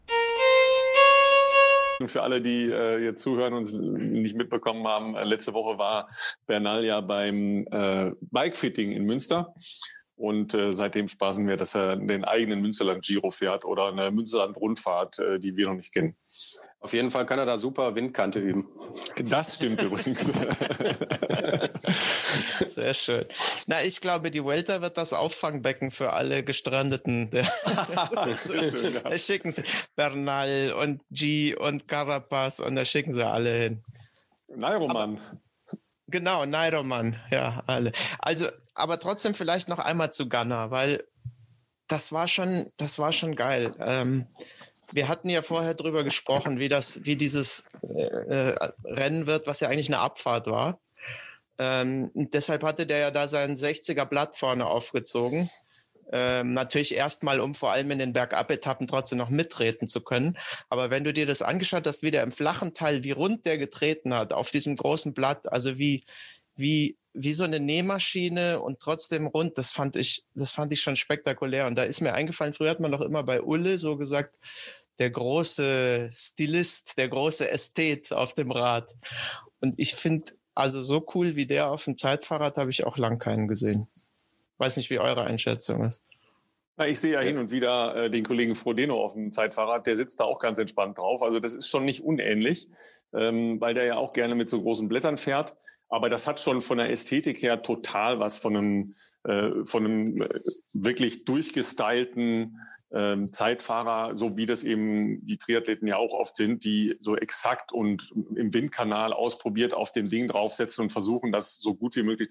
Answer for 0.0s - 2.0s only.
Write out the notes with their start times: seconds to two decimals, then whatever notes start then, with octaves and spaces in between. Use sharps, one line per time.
0.09 A#4
0.37 C5
0.94 C#5
1.51 C#5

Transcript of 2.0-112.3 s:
Und für alle, die äh, jetzt zuhören und nicht mitbekommen haben, äh, letzte Woche war Bernal ja beim äh, Bikefitting in Münster. Und äh, seitdem spaßen wir, dass er den eigenen Münsterland-Giro fährt oder eine Münsterland-Rundfahrt, äh, die wir noch nicht kennen. Auf jeden Fall kann er da super Windkante üben. Das stimmt übrigens. Sehr schön. Na, ich glaube, die Welter wird das Auffangbecken für alle Gestrandeten. Der, schön, ja. Da schicken sie Bernal und G und Carapaz und da schicken sie alle hin. Nairoman. Genau, Nairoman, ja, alle. Also, aber trotzdem vielleicht noch einmal zu Ghana, weil das war schon, das war schon geil. Ähm, wir hatten ja vorher drüber gesprochen, wie das, wie dieses äh, äh, Rennen wird, was ja eigentlich eine Abfahrt war. Ähm, deshalb hatte der ja da sein 60er Blatt vorne aufgezogen. Ähm, natürlich erstmal, um vor allem in den Bergab-Etappen trotzdem noch mittreten zu können. Aber wenn du dir das angeschaut hast, wie der im flachen Teil, wie rund der getreten hat auf diesem großen Blatt, also wie, wie, wie so eine Nähmaschine und trotzdem rund, das fand ich, das fand ich schon spektakulär. Und da ist mir eingefallen, früher hat man doch immer bei Ulle so gesagt, der große Stilist, der große Ästhet auf dem Rad. Und ich finde, also so cool wie der auf dem Zeitfahrrad habe ich auch lang keinen gesehen. Weiß nicht, wie eure Einschätzung ist. Na, ich sehe ja hin und wieder äh, den Kollegen Frodeno auf dem Zeitfahrrad, der sitzt da auch ganz entspannt drauf. Also das ist schon nicht unähnlich, ähm, weil der ja auch gerne mit so großen Blättern fährt. Aber das hat schon von der Ästhetik her total was von einem, äh, von einem äh, wirklich durchgestylten ähm, Zeitfahrer, so wie das eben die Triathleten ja auch oft sind, die so exakt und im Windkanal ausprobiert auf dem Ding draufsetzen und versuchen, das so gut wie möglich